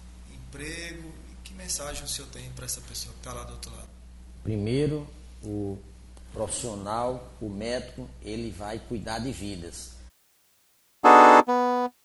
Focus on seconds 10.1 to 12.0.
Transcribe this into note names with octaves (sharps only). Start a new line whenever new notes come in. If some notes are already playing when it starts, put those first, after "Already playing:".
B3 D4 D#4 F#4 G#4 A4
B3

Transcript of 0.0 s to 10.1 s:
emprego. Que mensagem o senhor tem para essa pessoa que está lá do outro lado? Primeiro, o profissional, o médico, ele vai cuidar de vidas.